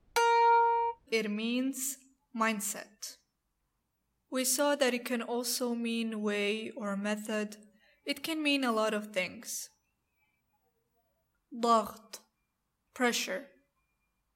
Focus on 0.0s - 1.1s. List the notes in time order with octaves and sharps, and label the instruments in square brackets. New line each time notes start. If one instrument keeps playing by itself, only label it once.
[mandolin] A#4